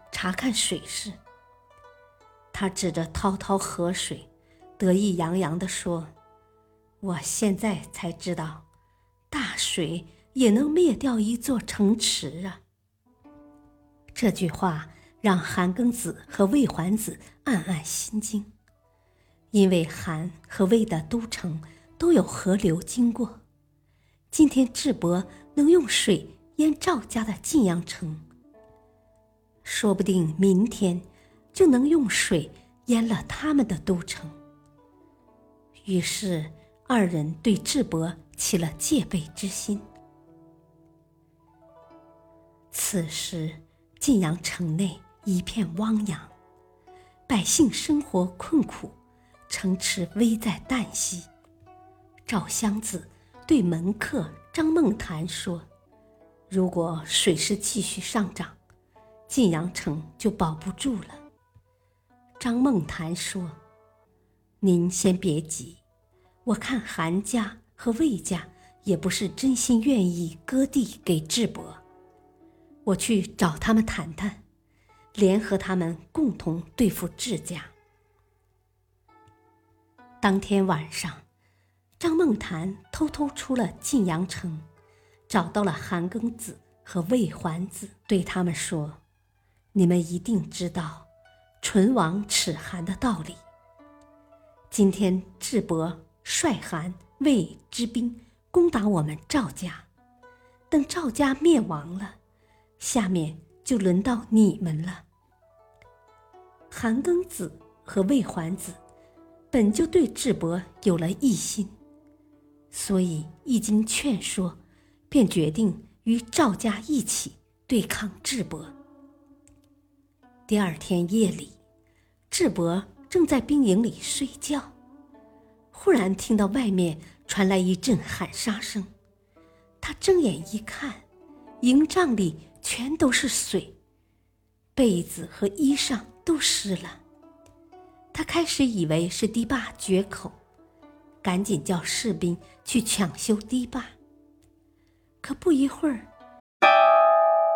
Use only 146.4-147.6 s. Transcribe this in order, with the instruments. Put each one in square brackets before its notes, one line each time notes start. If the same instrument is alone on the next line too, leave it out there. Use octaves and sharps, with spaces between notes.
[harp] D5 E5 G5 G#5 D#6